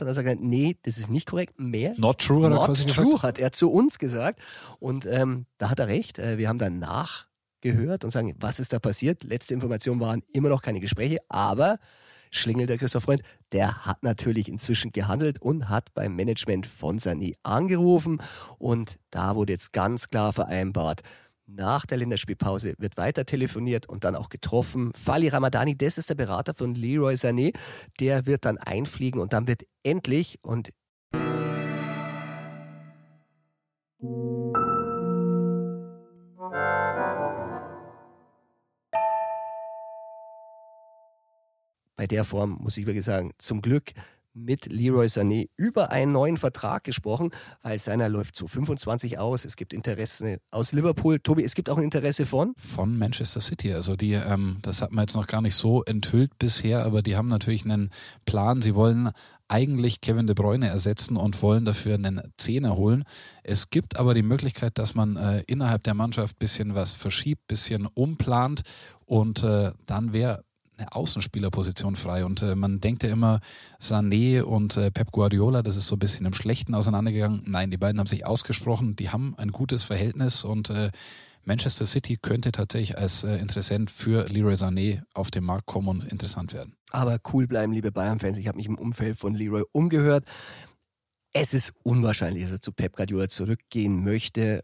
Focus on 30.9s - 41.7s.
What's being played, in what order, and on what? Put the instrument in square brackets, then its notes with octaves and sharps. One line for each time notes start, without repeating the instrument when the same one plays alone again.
[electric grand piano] B2 [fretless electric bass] D#3 [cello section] A3 D4 E5
[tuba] B2 [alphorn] A#3
[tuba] E1 [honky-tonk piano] E6
[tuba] F3
[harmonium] F#3
G2 D3 D4 A4 C5 F5
F#3 G3 B3 C4 E4 B4
A#2 D3 G3 D4
F#2 A#2
D#3 B3 F4
[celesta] E5 A5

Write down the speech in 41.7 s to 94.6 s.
bei der Form muss ich wirklich sagen, zum Glück mit Leroy Sané über einen neuen Vertrag gesprochen, weil seiner läuft zu 25 aus. Es gibt Interesse aus Liverpool. Tobi, es gibt auch ein Interesse von? Von Manchester City. Also die, ähm, das hat man jetzt noch gar nicht so enthüllt bisher, aber die haben natürlich einen Plan. Sie wollen eigentlich Kevin De Bruyne ersetzen und wollen dafür einen Zehner holen. Es gibt aber die Möglichkeit, dass man äh, innerhalb der Mannschaft bisschen was verschiebt, bisschen umplant und äh, dann wäre eine Außenspielerposition frei. Und äh, man denkt ja immer, Sané und äh, Pep Guardiola, das ist so ein bisschen im Schlechten auseinandergegangen. Nein, die beiden haben sich ausgesprochen, die haben ein gutes Verhältnis und äh, Manchester City könnte tatsächlich als äh, Interessent für Leroy Sané auf den Markt kommen und interessant werden. Aber cool bleiben, liebe Bayern-Fans. Ich habe mich im Umfeld von Leroy umgehört. Es ist unwahrscheinlich, dass er zu Pep Guardiola zurückgehen möchte.